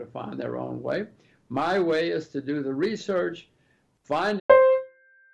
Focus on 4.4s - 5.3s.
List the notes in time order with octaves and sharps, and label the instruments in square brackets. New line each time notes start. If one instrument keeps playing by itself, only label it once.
[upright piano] C5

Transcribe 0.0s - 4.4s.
find their own way. My way is to do the research, find